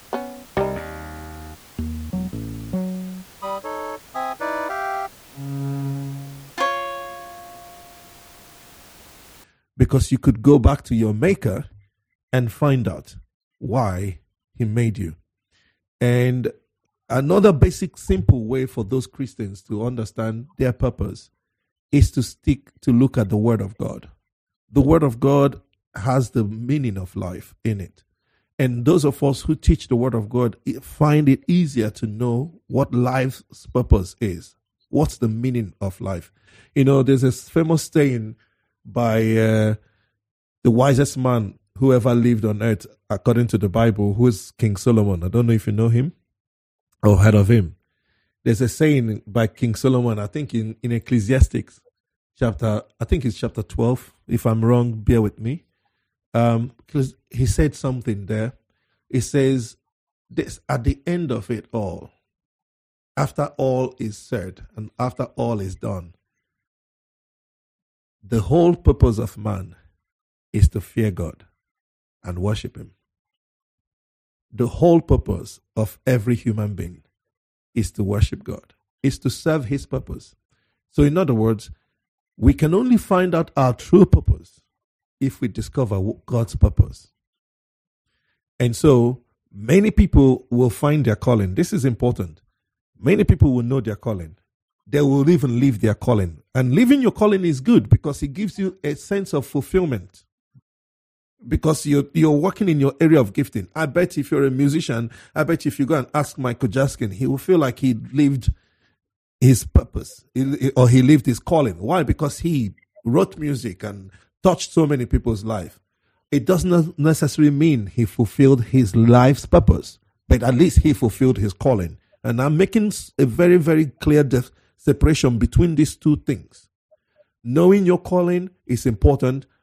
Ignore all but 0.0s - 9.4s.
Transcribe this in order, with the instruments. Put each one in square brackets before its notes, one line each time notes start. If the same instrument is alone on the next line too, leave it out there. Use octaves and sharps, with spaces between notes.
[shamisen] B3 C#4
[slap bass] C2 [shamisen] G3 C4 D#4
[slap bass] D#2
[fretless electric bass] D#2
E1 F#3
A1
F#3
[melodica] G3 B5 D#6
D#4 A4 C#5
C4 E5 G#5 D#6
D#4 E4 B4 D5
G4 E5 F5 G5
[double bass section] C#3
[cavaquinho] F4 C#5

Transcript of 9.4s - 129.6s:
because you could go back to your maker and find out why he made you. And another basic, simple way for those Christians to understand their purpose is to stick to look at the Word of God. The Word of God has the meaning of life in it. And those of us who teach the Word of God find it easier to know what life's purpose is. What's the meaning of life? You know, there's a famous saying by uh, the wisest man who ever lived on earth, according to the Bible, who is King Solomon. I don't know if you know him or heard of him. There's a saying by King Solomon, I think in, in Ecclesiastics chapter, I think it's chapter 12. If I'm wrong, bear with me. Um, he said something there. He says, this at the end of it all, after all is said and after all is done, the whole purpose of man is to fear God and worship Him. The whole purpose of every human being is to worship God, is to serve His purpose. So, in other words, we can only find out our true purpose if we discover God's purpose. And so, many people will find their calling. This is important. Many people will know their calling. They will even leave their calling. And leaving your calling is good because it gives you a sense of fulfillment because you're you're working in your area of gifting. I bet if you're a musician, I bet if you go and ask Michael Jackson, he will feel like he lived his purpose or he lived his calling. Why? Because he wrote music and touched so many people's life. It does not necessarily mean he fulfilled his life's purpose, but at least he fulfilled his calling. And I'm making a very, very clear separation between these two things. Knowing your calling is important,